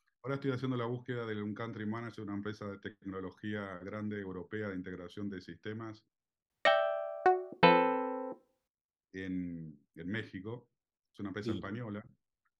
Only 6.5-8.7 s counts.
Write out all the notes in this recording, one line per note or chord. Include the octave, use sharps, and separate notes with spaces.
D5 E5 G5 A#6 C#7
F#4
F3 C4 A4 B4